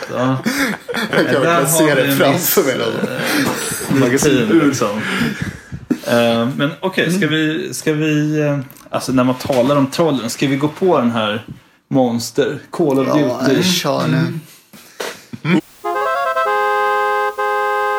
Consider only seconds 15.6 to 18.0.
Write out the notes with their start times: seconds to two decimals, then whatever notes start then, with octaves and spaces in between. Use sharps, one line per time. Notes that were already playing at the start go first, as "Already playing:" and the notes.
15.84 F4 G#4
15.95 G#4 C5
16.01 C#5
16.05 C5 E5
16.15 C#5 F5
16.25 C5 E5
16.36 C5 E5
16.46 G#4 C5
17.38 G#4 C5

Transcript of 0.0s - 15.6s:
Ja. Jag kan verkligen se det en framför mig. Rutin liksom. Eh, Men okej, ska vi, ska vi, eh, alltså när man talar om trollen, ska vi gå på den här Monster, Call of Ja, Duty? nej, kör nu.